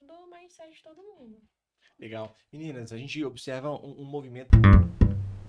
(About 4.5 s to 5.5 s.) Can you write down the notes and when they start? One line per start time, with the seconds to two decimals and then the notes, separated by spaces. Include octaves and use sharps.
4.53 A2
4.63 G2
4.73 F2
5.01 G2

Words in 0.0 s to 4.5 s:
do mindset de todo mundo. Legal. Meninas, a gente observa um, um, movimento